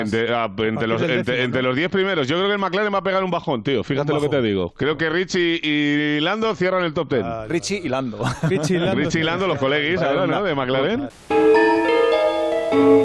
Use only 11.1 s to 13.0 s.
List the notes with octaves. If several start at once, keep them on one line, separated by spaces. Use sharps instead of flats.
D#4 A4 G#5
E4 A#5 A6
A#4 C5
D#5 G#5
E5
C#4 A4 G#5